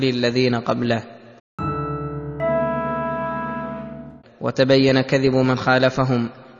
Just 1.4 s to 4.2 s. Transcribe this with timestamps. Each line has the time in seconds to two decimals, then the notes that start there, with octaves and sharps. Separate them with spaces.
1.59 C#2 D3 E3 E6
2.40 G#3 A#3 B3 E4 E5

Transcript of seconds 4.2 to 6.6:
وتبين كذب من خالفهم